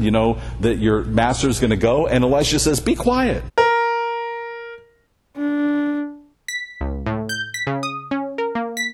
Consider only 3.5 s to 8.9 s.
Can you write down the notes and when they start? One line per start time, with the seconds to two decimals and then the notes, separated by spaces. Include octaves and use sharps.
3.58 A#4
5.37 D4
6.48 B6
6.81 C#2
7.06 A2
7.29 G6
7.54 B6
7.67 C#3
7.83 D#6
8.11 C#4
8.38 A#4
8.55 A#3
8.77 B6